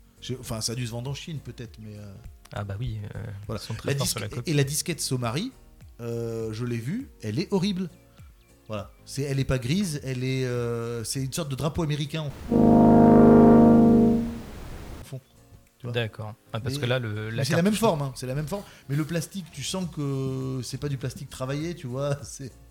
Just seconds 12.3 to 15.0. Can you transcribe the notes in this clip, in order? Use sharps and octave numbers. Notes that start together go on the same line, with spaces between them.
G#1 G#3 A#3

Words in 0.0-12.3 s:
Enfin, ça a dû se vendre en Chine peut-être, mais. euh, Ah bah oui, euh, Voilà. ils sont très La sur la copie. et la disquette Somari, euh, je l'ai vue, elle est horrible. Voilà. C'est, elle est pas grise, elle est, euh, c'est une sorte de drapeau américain en